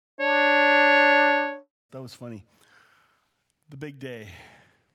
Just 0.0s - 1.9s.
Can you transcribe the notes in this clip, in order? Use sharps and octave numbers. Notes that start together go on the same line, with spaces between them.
D4 C#5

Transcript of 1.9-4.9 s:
That was funny. The big day.